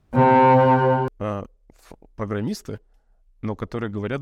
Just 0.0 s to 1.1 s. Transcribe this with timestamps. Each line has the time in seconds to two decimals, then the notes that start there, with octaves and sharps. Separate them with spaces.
0.14 C3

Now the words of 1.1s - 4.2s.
э, программисты, но которые говорят